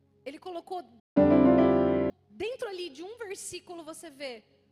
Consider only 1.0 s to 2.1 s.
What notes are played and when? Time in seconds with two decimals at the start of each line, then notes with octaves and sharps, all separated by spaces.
1.16 F2 D3 G3 D4
1.30 C4 E4
1.45 D4 F4
1.58 E4 G4